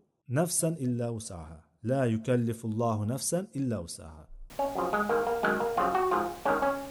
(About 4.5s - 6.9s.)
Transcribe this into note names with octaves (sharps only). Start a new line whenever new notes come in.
C#4
F#2 C#3 F3
G#3
G#2 D#3 A#3
A#3
F#2 D#3 G#3
A#3
F#2 C#3 F3 F4
F#4
G#2 F3 F4
G#2 D#3 C#4
C#4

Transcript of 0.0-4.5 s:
nafsan illa usaha la yukallifullohu nafsan illa usaha